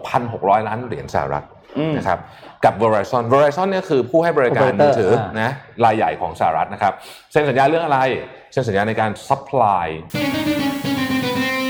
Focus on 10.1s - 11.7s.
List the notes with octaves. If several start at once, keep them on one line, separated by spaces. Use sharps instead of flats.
D4
C#4
D#4
D4
C#4
C#4
C4
C4
B3
C4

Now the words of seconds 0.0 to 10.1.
6,600 ล้านเหรียญสหรัฐ นะครับ กับ Verizon Verizon เนี่ยคือผู้ให้บริการมือถือนะ รายใหญ่ของสหรัฐนะครับเซ็นสัญญาเรื่องอะไร เซ็นสัญญาในการ supply